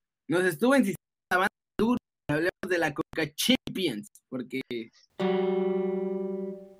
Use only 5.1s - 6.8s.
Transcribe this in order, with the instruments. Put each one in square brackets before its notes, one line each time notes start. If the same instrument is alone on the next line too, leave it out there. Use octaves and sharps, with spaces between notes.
[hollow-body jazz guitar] F#3 G3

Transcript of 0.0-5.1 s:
Nos estuvo insistiendo la banda dura, hablemos de la Conca Champions, porque